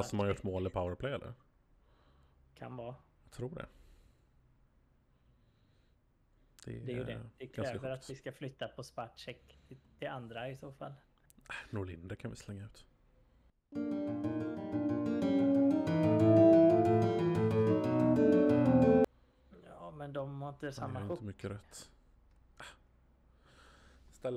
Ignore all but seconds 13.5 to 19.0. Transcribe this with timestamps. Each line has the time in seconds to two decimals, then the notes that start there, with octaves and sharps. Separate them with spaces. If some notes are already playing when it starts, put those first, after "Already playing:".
13.74 A#3 D4
13.91 G3
14.07 A#2
14.24 A#2 D#4
14.40 A#3
14.57 G3
14.72 A#2 D4
14.89 A#2
15.06 A#3
15.22 G3 C#4
15.39 A#2
15.54 A#2
15.71 G3 D#4
15.87 E3
16.03 A2
16.19 A2 E4
16.36 G3
16.53 E3
16.69 A2 F4
16.85 A2
17.02 G3
17.19 E3
17.35 A2
17.51 A2
17.67 F#3 D#4
17.84 B2
18.00 E2
18.16 A3 D4
18.32 F#3
18.49 B2
18.65 E2 C4
18.82 A3